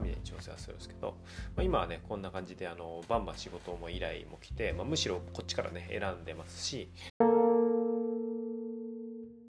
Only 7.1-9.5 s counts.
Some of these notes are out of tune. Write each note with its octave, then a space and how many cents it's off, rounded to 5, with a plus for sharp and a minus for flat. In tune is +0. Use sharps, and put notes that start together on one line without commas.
A#3 +0 A4 +0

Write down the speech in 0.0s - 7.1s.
みたいに調整はするんですけど、まあ、今はねこんな感じであのバンバン仕事も依頼も来て、まあ、むしろこっちからね選んでますし、